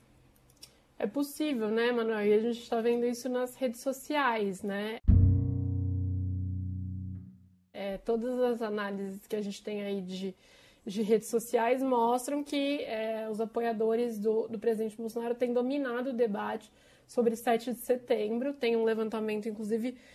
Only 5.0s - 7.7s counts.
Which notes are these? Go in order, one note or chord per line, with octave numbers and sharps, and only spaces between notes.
F#2 B2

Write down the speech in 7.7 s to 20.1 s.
É, todas as análises que a gente tem aí de, de redes sociais mostram que é, os apoiadores do, do presidente Bolsonaro têm dominado o debate sobre 7 de setembro. Tem um levantamento, inclusive,